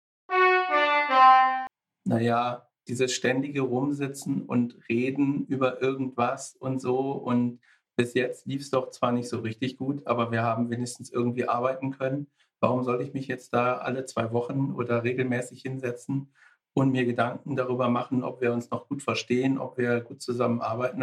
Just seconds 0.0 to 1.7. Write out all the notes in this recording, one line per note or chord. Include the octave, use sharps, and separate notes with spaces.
F#4
D4
C4